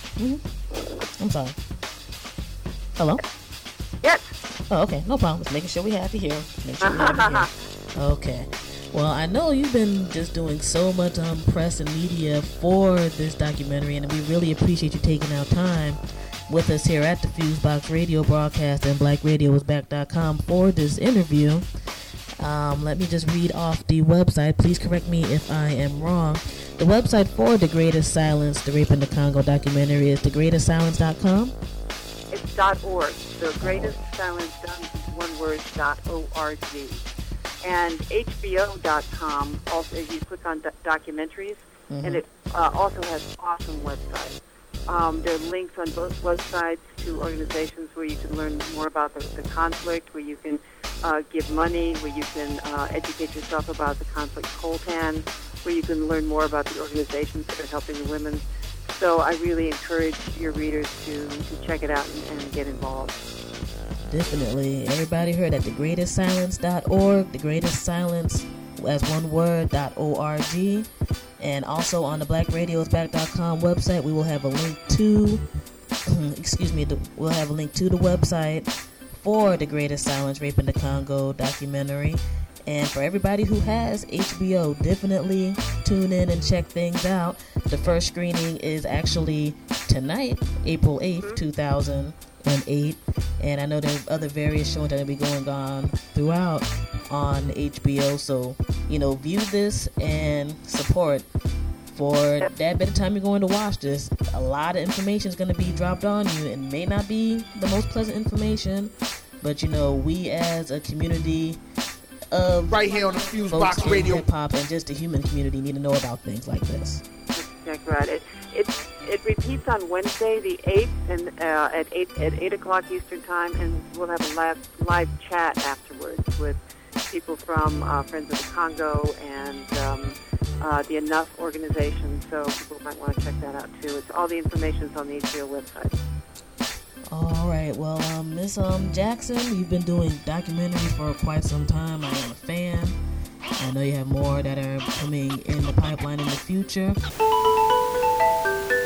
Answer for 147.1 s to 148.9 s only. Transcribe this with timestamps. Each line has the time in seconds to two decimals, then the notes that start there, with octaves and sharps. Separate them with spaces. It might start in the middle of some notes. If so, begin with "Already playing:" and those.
147.20 A4 A5
147.32 B5
147.45 A4 B5
147.57 A5
147.70 B4 B5
147.95 B4
148.03 A5
148.20 E5 A5
148.45 G4 G6
148.70 B4 A6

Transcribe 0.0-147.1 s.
mhm. I'm sorry. Hello. Yes. Oh, okay, no problem. Just making sure we have you here. Make sure we have you here. Okay. Well, I know you've been just doing so much um, press and media for this documentary, and we really appreciate you taking out time with us here at the Fusebox Radio broadcast and BlackRadioIsBack.com for this interview. Um, let me just read off the website. Please correct me if I am wrong. The website for The Greatest Silence, the Rape in the Congo documentary is thegreatestsilence.com. It's dot .org. The greatest silence done is one word dot .org. And HBO.com, also if you click on do- documentaries, Mhm. and it uh, also has awesome websites. Um, there are links on both websites to organizations where you can learn more about the, the conflict, where you can uh, give money, where you can uh, educate yourself about the conflict Coltan, where you can learn more about the organizations that are helping the women. So I really encourage your readers to, to check it out and, and get involved. Definitely. Everybody heard at thegreatestsilence.org, the greatest silence as one word dot org. And also on the blackradiosback.com website, we will have a link to, excuse me, we'll have a link to the website for the greatest silence rape in the Congo documentary. And for everybody who has HBO, definitely tune in and check things out. The first screening is actually tonight, April 8th, 2008. And I know there's other various shows that will be going on throughout on HBO. So, you know, view this and support for that bit of time you're going to watch this. A lot of information is going to be dropped on you. It may not be the most pleasant information, but you know, we as a community of Right here on the Fuse Box folks in Radio. hip hop and just the human community need to know about things like this. Exactly right. It, it, it repeats on Wednesday, the 8th, and uh, at 8 at 8 o'clock Eastern Time, and we'll have a live, live chat afterwards with people from uh, Friends of the Congo and um, uh, the Enough organization, so people might want to check that out too. It's all the information's on the HBO website. All right, well, um, Miss um Jackson, you've been doing documentaries for quite some time. I am a fan. I know you have more that are coming in the pipeline in the future.